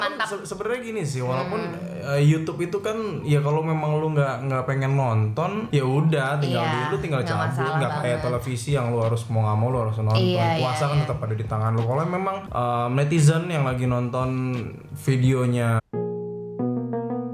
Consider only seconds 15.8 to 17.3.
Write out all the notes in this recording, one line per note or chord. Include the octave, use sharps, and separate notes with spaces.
A#2 F3 G#4
B2 B3
A#3
A#3
B3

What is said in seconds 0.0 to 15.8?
mantap Hmm. se- sebenarnya gini sih, walaupun eh, YouTube itu kan ya kalau memang lu nggak nggak pengen nonton, ya udah tinggal Iya, di lu tinggal nggak cabut, nggak kayak televisi yang lu harus mau nggak mau lu harus nonton. Iya, Puasa iya, kan iya. tetap ada di tangan lu. Kalau memang eh, netizen yang lagi nonton videonya